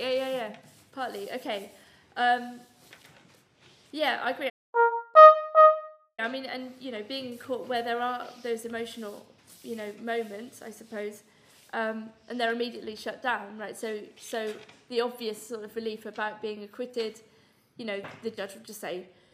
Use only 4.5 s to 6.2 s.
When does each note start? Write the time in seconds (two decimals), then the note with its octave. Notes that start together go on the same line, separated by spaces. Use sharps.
4.75 A#4
5.16 D#5
5.56 D#5